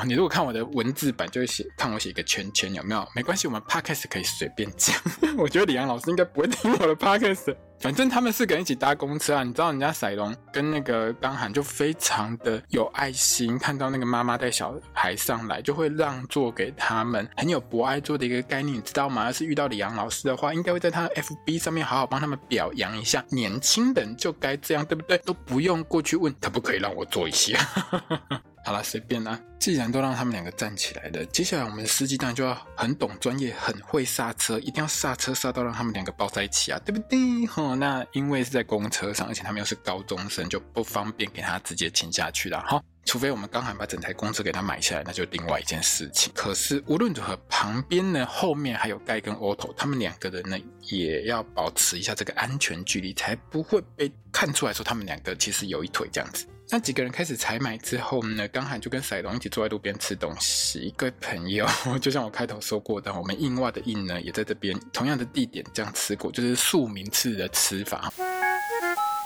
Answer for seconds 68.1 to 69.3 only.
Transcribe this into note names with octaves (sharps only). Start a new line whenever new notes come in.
F#4
G#5 G#6 C#7
A#4
F4
G#5 E6